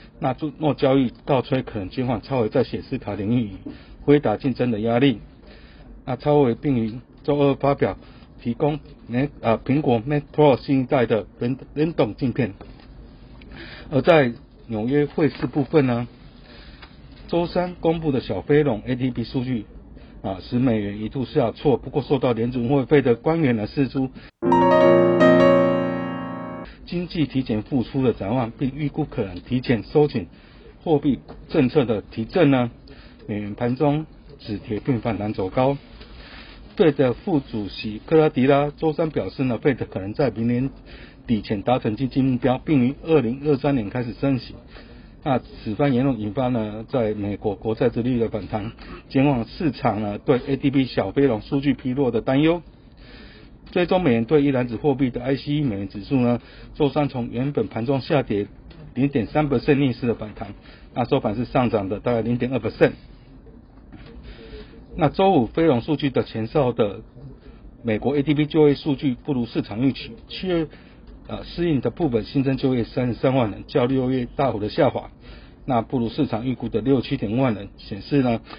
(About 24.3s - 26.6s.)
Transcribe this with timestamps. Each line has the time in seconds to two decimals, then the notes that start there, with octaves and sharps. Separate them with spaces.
24.42 A#2 F3 C4
24.52 A#5
24.61 C#5
24.71 D#5
24.81 A#2 F3 C4 C#5
25.19 A#2 F3 C4 D#5
25.40 C#5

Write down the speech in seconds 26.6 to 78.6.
经济提前复苏的展望，并预估可能提前收紧货币政策的提振呢，美元盘中止跌并反弹走高。费的副主席克拉迪拉周三表示呢，费的可能在明年底前达成经济目标，并于二零二三年开始升息。那此番言论引发呢，在美国国债之率的反弹，减缓市场呢对 ADP 小非农数据疲弱的担忧。最终美元对一篮子货币的 ICE 美元指数呢，周三从原本盘中下跌 零点三 percent 逆势的反弹，那收盘是上涨的大概零点二 percent。那周五非农数据的前哨的 美国 ADP 就业数据不如市场预期，七月。呃，适应的部分新增就业三十三万人，较六月大幅的下滑，那不如市场预估的六七点万人，显示呢